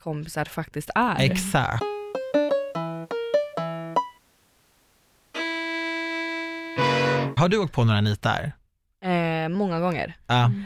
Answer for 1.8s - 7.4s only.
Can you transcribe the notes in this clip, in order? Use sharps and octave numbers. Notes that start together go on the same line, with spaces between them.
G#4
C5
D4
C#5
E3
A#4
D5
E3
B5
E4
C#3 A#3 B4